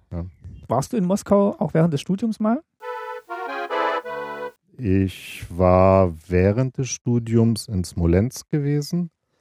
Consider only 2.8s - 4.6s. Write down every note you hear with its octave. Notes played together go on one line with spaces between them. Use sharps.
A4 B4
F4 F#4 A#4
C#4 F4 G#4 G5 G#5
C4 E4 G#4 A4 B4 D5
D2 A3 B4